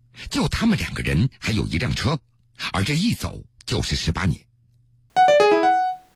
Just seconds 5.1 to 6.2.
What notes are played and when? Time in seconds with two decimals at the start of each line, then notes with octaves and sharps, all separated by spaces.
5.17 F#5
5.28 D5
5.40 G#4
5.51 E4
5.63 F#5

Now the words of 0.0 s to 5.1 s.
就他们两个人，还有一辆车，而这一走就是十八年。